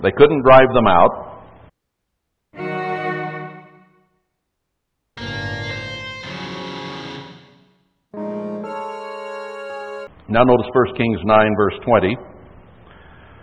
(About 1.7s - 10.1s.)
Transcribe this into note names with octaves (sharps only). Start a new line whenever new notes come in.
D#3 F#3 G3 F#4
G1 A2 A#3
C5
E2 C#3 F3 F#3
A#2 F3 G#3 A3 D#4
G#3 A4 C#5 F6
G#4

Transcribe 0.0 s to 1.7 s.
They couldn't drive them out.